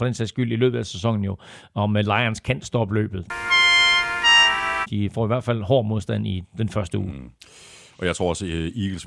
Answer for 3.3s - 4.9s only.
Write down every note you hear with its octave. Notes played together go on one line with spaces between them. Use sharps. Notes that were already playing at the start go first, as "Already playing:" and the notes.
Already playing: A#3 F4
C6
A3 E4 G4 A#5